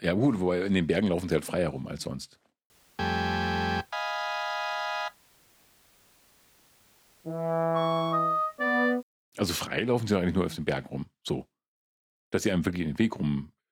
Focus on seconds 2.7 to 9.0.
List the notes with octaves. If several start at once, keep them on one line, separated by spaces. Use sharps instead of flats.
F2 G3 A3 G5 G#5
D#5 F5 G#5 B5
E3
C#6
D#5
B3 D5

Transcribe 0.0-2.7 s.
Ja gut, wobei in den Bergen laufen sie halt freier rum als sonst.